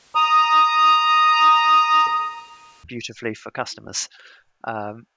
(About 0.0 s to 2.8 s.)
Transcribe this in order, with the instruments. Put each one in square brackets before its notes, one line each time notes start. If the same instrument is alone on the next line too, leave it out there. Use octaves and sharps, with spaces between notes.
[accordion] A#5 D#6